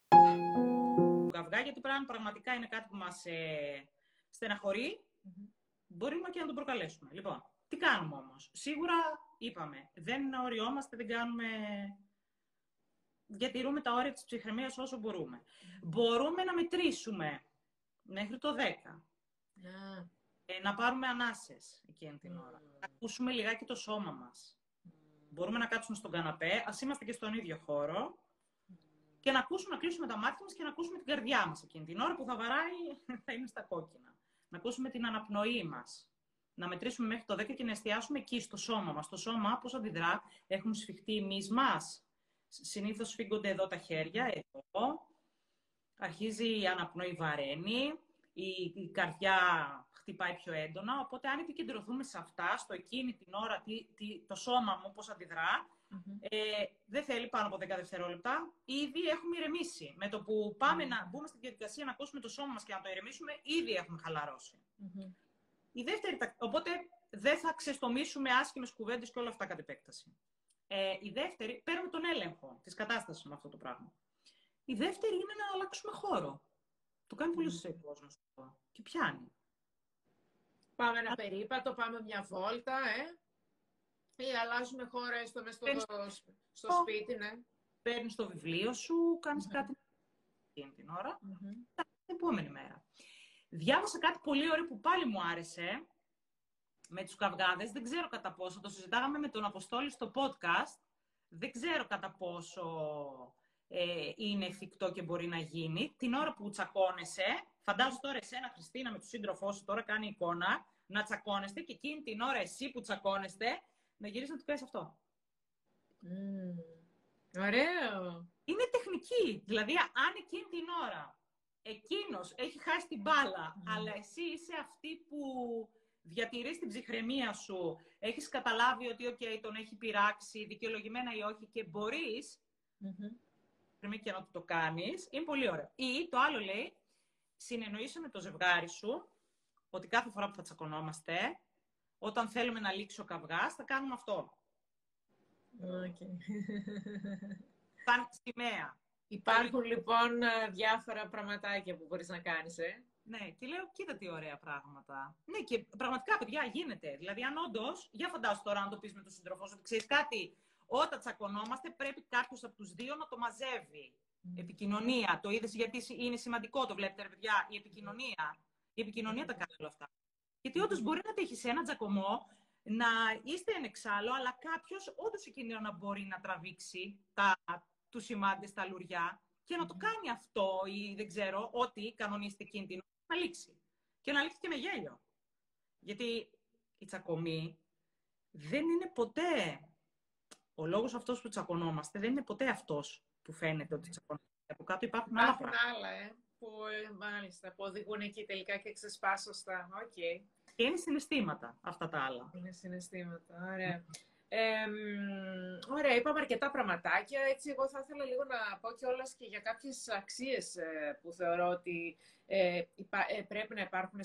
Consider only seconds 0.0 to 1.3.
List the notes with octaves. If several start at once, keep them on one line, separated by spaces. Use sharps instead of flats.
F3 G#5
B3
F3